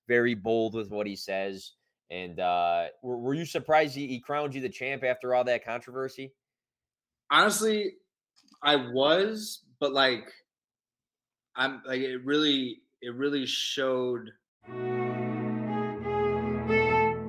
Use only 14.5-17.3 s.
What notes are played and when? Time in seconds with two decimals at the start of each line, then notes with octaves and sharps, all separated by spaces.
14.64 B2 A3 D#4 F#4
15.68 G#4
16.01 E2 B2 A3 G#4
16.70 A4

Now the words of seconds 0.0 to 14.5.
very bold with what he says. And uh, were, were you surprised he, he crowned you the champ after all that controversy? Honestly i was but like i'm like it really it really showed